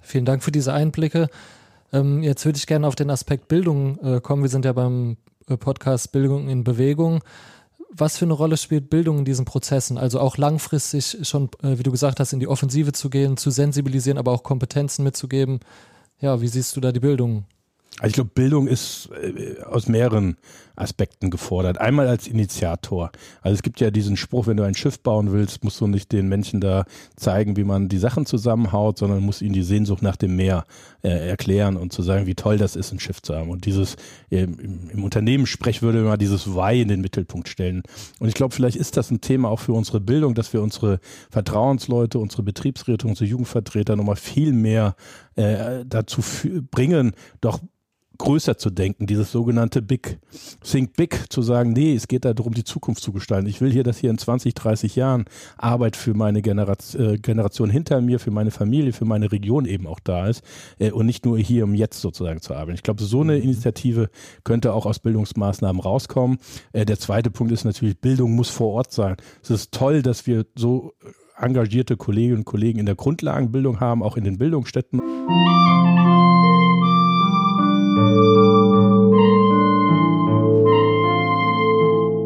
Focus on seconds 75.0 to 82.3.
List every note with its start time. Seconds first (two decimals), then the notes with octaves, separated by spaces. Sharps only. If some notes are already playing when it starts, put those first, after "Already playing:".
Already playing: C4 E4
75.27 F3 A#5
75.46 D6
75.66 C3 C6
75.85 A5
75.98 D6
76.05 F4 C6
76.43 A#4
76.81 A#3 D6
77.20 G3
77.58 D4 D6
77.96 A2
78.35 G3
78.73 A2
79.12 A#3 C6
79.18 A#5
79.25 C6
79.50 D4
79.88 E3
80.27 A2
80.65 C4 C6
80.73 A#5
80.79 C6
81.03 F4
81.42 A3
81.80 E3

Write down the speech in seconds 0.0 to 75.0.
Vielen Dank für diese Einblicke. Ähm, jetzt würde ich gerne auf den Aspekt Bildung äh, kommen. Wir sind ja beim äh, Podcast Bildung in Bewegung was für eine Rolle spielt Bildung in diesen Prozessen? Also auch langfristig schon, äh, wie du gesagt hast, in die Offensive zu gehen, zu sensibilisieren, aber auch Kompetenzen mitzugeben. Ja, wie siehst du da die Bildung? Also ich glaube, Bildung ist äh, aus mehreren Aspekten gefordert. Einmal als Initiator. Also es gibt ja diesen Spruch, wenn du ein Schiff bauen willst, musst du nicht den Menschen da zeigen, wie man die Sachen zusammenhaut, sondern musst ihnen die Sehnsucht nach dem Meer äh, erklären und zu sagen, wie toll das ist, ein Schiff zu haben. Und dieses im, im Unternehmenssprech würde man dieses Why in den Mittelpunkt stellen. Und ich glaube, vielleicht ist das ein Thema auch für unsere Bildung, dass wir unsere Vertrauensleute, unsere Betriebsräte, unsere Jugendvertreter nochmal viel mehr äh, dazu bringen, doch größer zu denken, dieses sogenannte Big, Think Big, zu sagen, nee, es geht darum, die Zukunft zu gestalten. Ich will hier, dass hier in 20, 30 Jahren Arbeit für meine Generation, äh, Generation hinter mir, für meine Familie, für meine Region eben auch da ist äh, und nicht nur hier im Jetzt sozusagen zu arbeiten. Ich glaube, so eine Initiative könnte auch aus Bildungsmaßnahmen rauskommen. Äh, der zweite Punkt ist natürlich, Bildung muss vor Ort sein. Es ist toll, dass wir so engagierte Kolleginnen und Kollegen in der Grundlagenbildung haben, auch in den Bildungsstätten